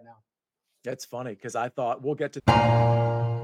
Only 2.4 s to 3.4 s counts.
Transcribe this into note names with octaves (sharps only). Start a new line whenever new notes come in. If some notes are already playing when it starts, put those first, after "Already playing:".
A#2 A#3 G#5 A#5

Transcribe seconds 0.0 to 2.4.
now. That's funny because I thought we'll get to